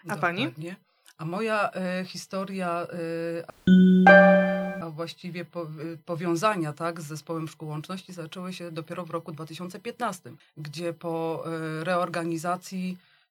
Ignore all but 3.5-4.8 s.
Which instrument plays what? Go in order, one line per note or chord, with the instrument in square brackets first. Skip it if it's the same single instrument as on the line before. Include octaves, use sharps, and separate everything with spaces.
[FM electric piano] F#3
[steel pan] D5 G5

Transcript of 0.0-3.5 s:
A pani? Dokładnie. A moja e, historia, e,